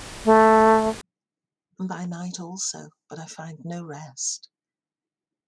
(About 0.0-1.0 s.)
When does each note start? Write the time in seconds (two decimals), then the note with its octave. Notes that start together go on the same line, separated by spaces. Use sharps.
0.25 A3